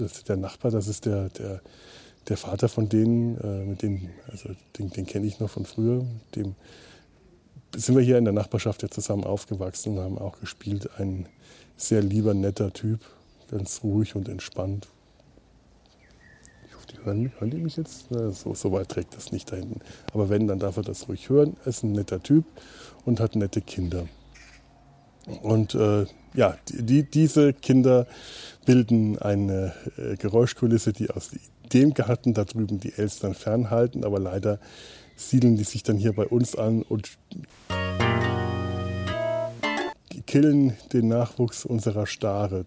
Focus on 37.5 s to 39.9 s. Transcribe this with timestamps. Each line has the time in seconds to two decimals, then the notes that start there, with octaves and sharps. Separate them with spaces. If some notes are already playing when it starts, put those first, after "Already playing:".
37.70 F#2 A#4 C#5 D#5
38.00 A#2 A3 F4 G4 F#5
38.21 C#4 F#4
39.07 D#4 E4
39.63 A3 D4 A5 B5 C6
39.77 F4 F#4 G#5 A5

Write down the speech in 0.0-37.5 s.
Das ist der Nachbar, das ist der, der, der Vater von denen, äh, mit dem, also den, den kenne ich noch von früher, dem sind wir hier in der Nachbarschaft ja zusammen aufgewachsen und haben auch gespielt. Ein sehr lieber, netter Typ, ganz ruhig und entspannt. Hören, hören die mich jetzt? Na, so, so weit trägt das nicht da hinten. Aber wenn, dann darf er das ruhig hören. Er ist ein netter Typ und hat nette Kinder. Und äh, ja, die, diese Kinder bilden eine äh, Geräuschkulisse, die aus dem Garten da drüben die Elstern fernhalten, aber leider siedeln die sich dann hier bei uns an und